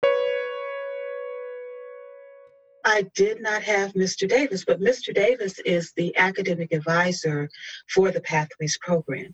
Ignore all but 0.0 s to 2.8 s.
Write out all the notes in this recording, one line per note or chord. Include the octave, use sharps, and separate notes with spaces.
B4 C#5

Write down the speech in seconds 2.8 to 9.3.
I did not have Mr. Davis, but Mr. Davis is the academic advisor for the Pathways program.